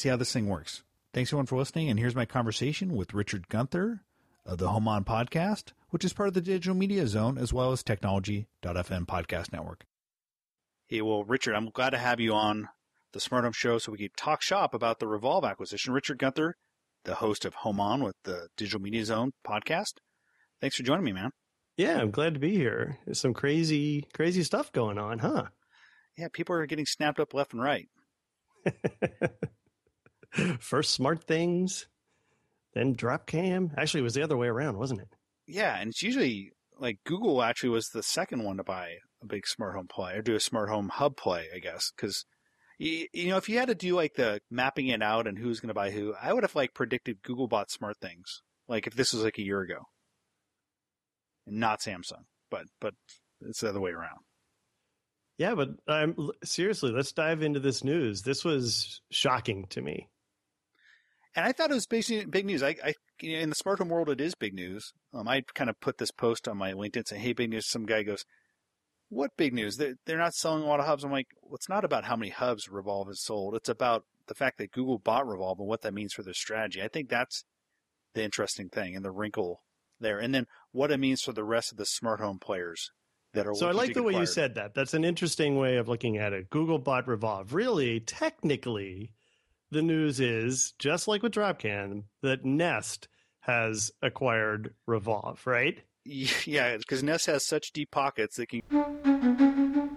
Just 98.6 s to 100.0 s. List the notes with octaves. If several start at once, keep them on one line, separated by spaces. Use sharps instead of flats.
D4
C#4
B3
C#4
C#4
D4